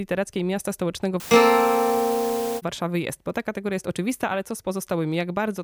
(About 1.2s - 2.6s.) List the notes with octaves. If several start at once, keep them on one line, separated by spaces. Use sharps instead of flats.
A#3 C4 A4